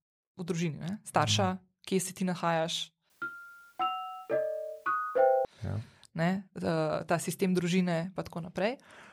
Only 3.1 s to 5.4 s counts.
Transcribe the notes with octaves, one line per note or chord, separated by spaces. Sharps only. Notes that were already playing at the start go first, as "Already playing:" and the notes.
F6
F#5 E6 F7
A4 D5 D#5
C#6 D#6 F#6
B4 C5 E5 G5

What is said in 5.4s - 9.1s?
ja. ne, ta sistem družine, in tako naprej.